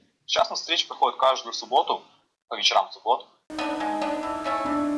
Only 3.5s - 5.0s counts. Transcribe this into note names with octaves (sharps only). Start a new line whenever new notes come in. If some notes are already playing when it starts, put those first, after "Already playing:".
Already playing: D#4
B3 D4
G#3
B3 D4
E3
A3 C#4 E4
E3 D4